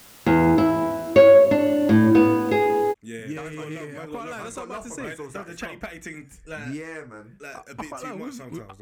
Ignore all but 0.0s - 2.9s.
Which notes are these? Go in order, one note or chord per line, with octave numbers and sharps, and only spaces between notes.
E2
E4
C#5
D4
A2
B3
G#4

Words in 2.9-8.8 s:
yeah, Yeah, that's yeah, yeah, yeah. man, I love, can't that's what I'm about to say. for That's it, so that's the it's chatty like- patty thing, like, yeah, man. like a I bit too lie, much sometimes.